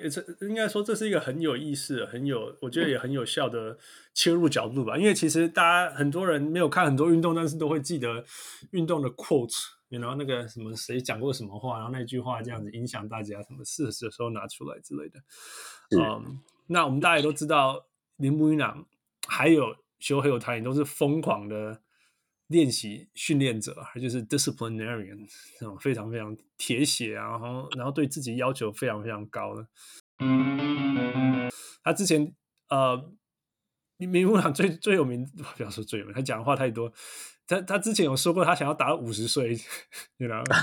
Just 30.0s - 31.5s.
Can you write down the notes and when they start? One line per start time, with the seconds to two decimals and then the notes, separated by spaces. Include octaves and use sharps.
30.20 C3 C4
30.39 C#3 C#4
30.59 D3 D4
30.77 C#3 C#4
30.96 B2 B3
31.15 C3 C4
31.33 B2 B3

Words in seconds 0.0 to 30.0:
It's a, 应该说这是一个很有意思、很有我觉得也很有效的 切入角度吧。因为其实大家很多人没有看很多运动，但是都会记得 运动的 quote，然后那个什么谁讲过什么话，然后那句话这样子影响大家，什么事实的时候拿出来之类的。嗯，那我们大家也都知道，铃木一朗还有修黑有他也都是疯狂的。练习训练者，还就是 disciplinarian，那种非常非常铁血啊，然后然后对自己要求非常非常高的。